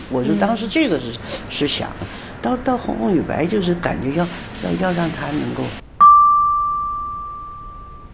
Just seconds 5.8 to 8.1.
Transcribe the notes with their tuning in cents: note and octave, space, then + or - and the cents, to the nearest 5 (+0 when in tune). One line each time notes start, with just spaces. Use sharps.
D6 +0